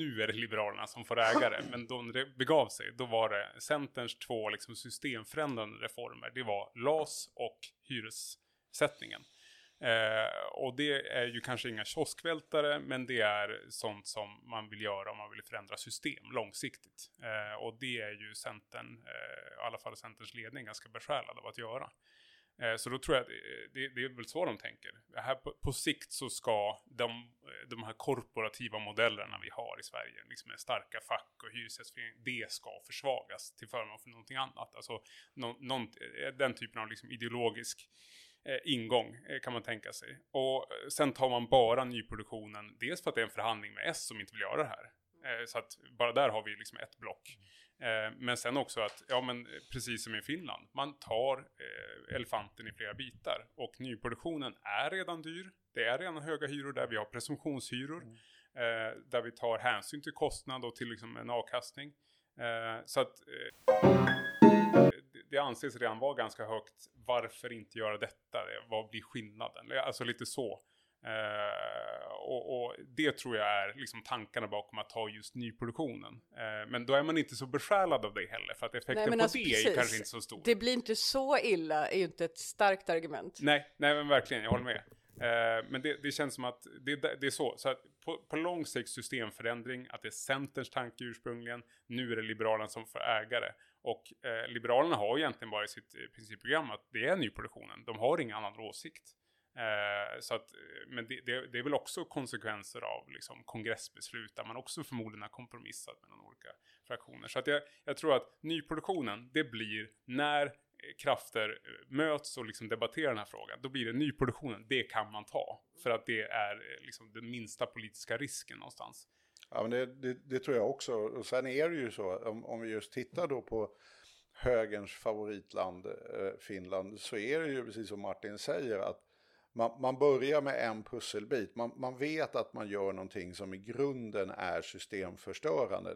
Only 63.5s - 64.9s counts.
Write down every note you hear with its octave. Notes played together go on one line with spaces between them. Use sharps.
C5 D#5 F#5
F#2 C3 F#3 G3 C4
G#6
E3 F3 G#3 A5
C#3 F#3 A#3 D4 D#4 F4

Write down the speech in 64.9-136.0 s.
det- anses redan vara ganska högt. Varför inte göra detta? Det- Vad blir skillnaden? Alltså lite så. Eh, och, och det tror jag är liksom tankarna bakom att ta just nyproduktionen. Eh, men då är man inte så besjälad av det heller, för att effekten Nej, på alltså, det precis. är kanske inte så stor. Det blir inte så illa, är ju inte ett starkt argument. Nej, nej men verkligen, jag håller med. Eh, men det, det känns som att det, det är så. Så att på, på lång sikt systemförändring, att det är Centerns tanke ursprungligen. Nu är det Liberalerna som får ägare. Och Liberalerna har egentligen bara i sitt principprogram att det är nyproduktionen. De har ingen annan åsikt. Eh, så att, eh, men det, det, det är väl också konsekvenser av liksom, kongressbeslut där man också förmodligen har kompromissat mellan olika fraktioner. Så att jag, jag tror att nyproduktionen, det blir när eh, krafter eh, möts och liksom debatterar den här frågan, då blir det nyproduktionen, det kan man ta. För att det är liksom den minsta politiska risken någonstans. Ja, men det, det, det tror jag också. Och sen är det ju så, om, om vi just tittar då på högerns favoritland, eh, Finland, så är det ju precis som Martin säger att man, man börjar med en pusselbit. Man, man vet att man gör någonting som i grunden är systemförstörande.